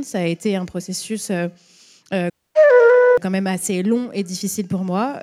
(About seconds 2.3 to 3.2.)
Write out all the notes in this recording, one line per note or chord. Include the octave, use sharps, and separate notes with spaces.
D#5
D5
B4
A#4
B4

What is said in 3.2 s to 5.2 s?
quand même assez long et difficile pour moi.